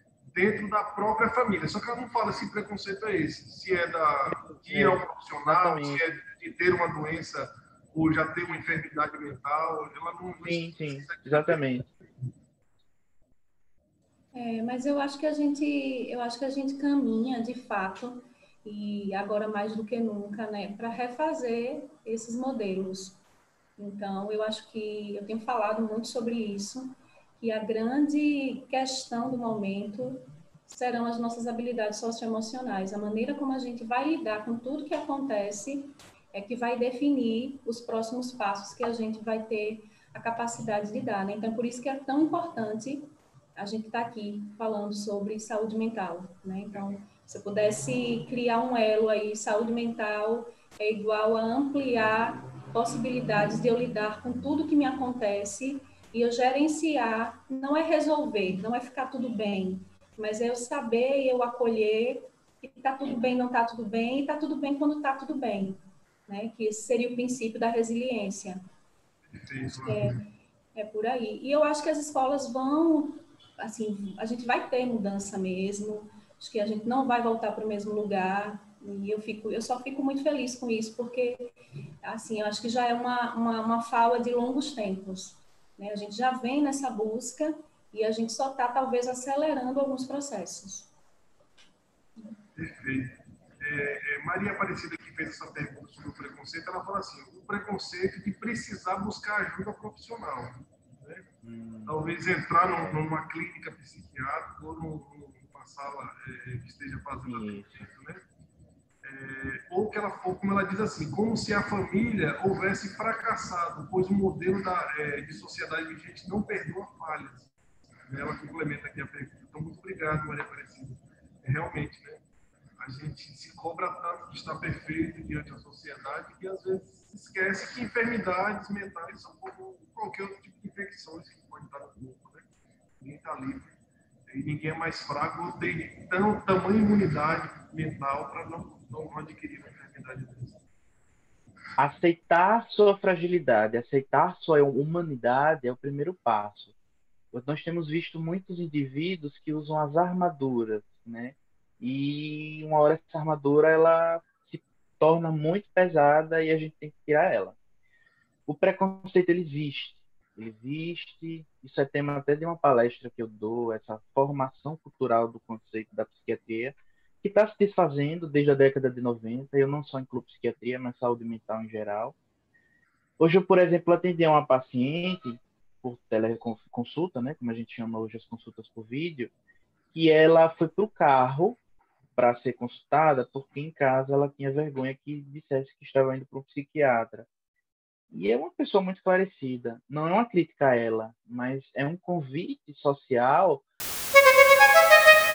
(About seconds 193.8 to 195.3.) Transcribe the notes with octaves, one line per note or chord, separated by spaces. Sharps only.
C#5
C5
C#5
C#5
G#5
E5
D#5
D#5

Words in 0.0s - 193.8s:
dentro da própria família. Só que ela não fala se preconceito é esse, se é da que é, um profissional, se é de ter uma doença ou já tem uma enfermidade mental, ela não. Sim, sim, exatamente. É, mas eu acho que a gente, eu acho que a gente caminha de fato e agora mais do que nunca, né, para refazer esses modelos. Então, eu acho que eu tenho falado muito sobre isso, que a grande questão do momento serão as nossas habilidades socioemocionais. A maneira como a gente vai lidar com tudo que acontece é que vai definir os próximos passos que a gente vai ter a capacidade de dar. Né? Então, por isso que é tão importante a gente estar tá aqui falando sobre saúde mental. Né? Então, se eu pudesse criar um elo aí, saúde mental é igual a ampliar possibilidades de eu lidar com tudo que me acontece e eu gerenciar, não é resolver, não é ficar tudo bem, mas é eu saber e eu acolher que está tudo bem, não está tudo bem, e está tudo bem quando está tudo bem, né? Que esse seria o princípio da resiliência. É, é por aí. E eu acho que as escolas vão, assim, a gente vai ter mudança mesmo. Acho que a gente não vai voltar para o mesmo lugar. E eu fico, eu só fico muito feliz com isso, porque, assim, eu acho que já é uma, uma, uma fala de longos tempos. Né? A gente já vem nessa busca e a gente só está, talvez, acelerando alguns processos. Perfeito. É, Maria Aparecida, que fez essa pergunta sobre o preconceito, ela fala assim: o preconceito de precisar buscar ajuda profissional. Né? Hum. Talvez entrar numa clínica psiquiátrica ou numa sala é, que esteja fazendo atendimento, né? É, ou que ela for, como ela diz assim, como se a família houvesse fracassado, pois o modelo da, é, de sociedade vigente não perdoa falhas. Ela complementa aqui a pergunta. Então, muito obrigado, Maria Aparecida. É, realmente, né? A gente se cobra tanto de estar perfeito diante da sociedade que às vezes esquece que enfermidades mentais são como qualquer outro tipo de infecções que pode estar no corpo, né? Ninguém está livre e ninguém é mais fraco ou tem tão, tamanha imunidade mental para não, não adquirir uma enfermidade dessa. Aceitar sua fragilidade, aceitar sua humanidade é o primeiro passo. Nós temos visto muitos indivíduos que usam as armaduras, né? E uma hora essa armadura ela se torna muito pesada e a gente tem que tirar ela. O preconceito ele existe, existe, isso é tema até de uma palestra que eu dou, essa formação cultural do conceito da psiquiatria, que está se desfazendo desde a década de 90, eu não só incluo psiquiatria, mas saúde mental em geral. Hoje eu, por exemplo, atendi uma paciente por teleconsulta, né, como a gente chama hoje as consultas por vídeo, que ela foi para o carro para ser consultada porque em casa ela tinha vergonha que dissesse que estava indo para um psiquiatra. E é uma pessoa muito esclarecida. Não é uma crítica a ela, mas é um convite social